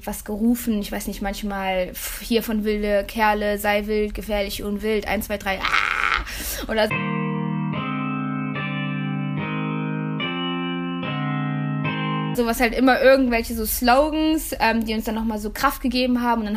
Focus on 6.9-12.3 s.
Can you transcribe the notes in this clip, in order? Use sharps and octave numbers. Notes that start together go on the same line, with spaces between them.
D#3 G3 A#3 C5
D3 G#3 C4
D3 G3 C4 D5
D#3 G#3 C4
F3 C4 D5
D3 G#3 C4
D#3 G#3 C4 C5